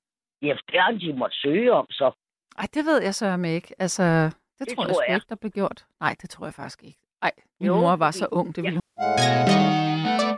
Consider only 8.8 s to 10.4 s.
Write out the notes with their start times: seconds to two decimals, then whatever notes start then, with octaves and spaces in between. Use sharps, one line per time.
8.99 A2 G#3 F5 F#5
9.17 B2 G#5 G#6 A#6
9.47 D#3 G3 D#5 C#6
10.05 A3 B3 F#5
10.19 B3 D5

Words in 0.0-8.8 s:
Det har de måtte søge om, så. Ej, det ved jeg så med ikke. Altså, det, det tror jeg tror sgu jeg. ikke, der blev gjort. Nej, det tror jeg faktisk ikke. Nej, min Jo, mor var så ung, det ville ja.